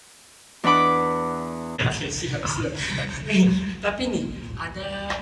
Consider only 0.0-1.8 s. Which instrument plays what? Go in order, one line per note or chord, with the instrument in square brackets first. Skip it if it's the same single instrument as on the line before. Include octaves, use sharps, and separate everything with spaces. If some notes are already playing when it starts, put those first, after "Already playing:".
[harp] E2 D4 B4 F#5 B5 D6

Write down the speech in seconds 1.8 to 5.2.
siap siap. Nih, tapi nih ada